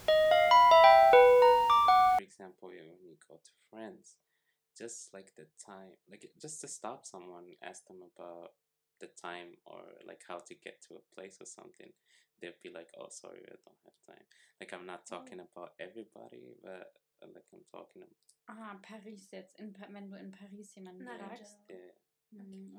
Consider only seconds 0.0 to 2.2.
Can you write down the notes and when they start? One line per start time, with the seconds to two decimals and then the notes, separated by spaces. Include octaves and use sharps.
0.08 D#5
0.31 F5
0.51 B5
0.71 E5
0.84 G5
1.13 B4
1.42 A#5
1.70 D6
1.88 F#5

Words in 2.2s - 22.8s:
example, when you go to France, just like the time, like just to stop someone, ask them about the time or like how to get to a place or something, they'll be like, "Oh, sorry, I don't have time." Like I'm not mm. talking about everybody, but like I'm talking about Ah, Paris jetzt. In wenn du in Paris jemanden Nein, fragst. yeah. Hm,